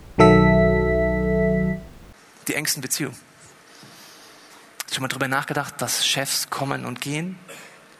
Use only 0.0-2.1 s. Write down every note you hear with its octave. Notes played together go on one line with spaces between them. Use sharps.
B1 D#3 F#3 A4 E5 B6